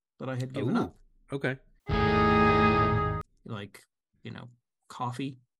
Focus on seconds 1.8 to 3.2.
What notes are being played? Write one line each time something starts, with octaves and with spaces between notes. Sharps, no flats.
G#1 E2 A2 G3 A3 D#4 G#4 D#6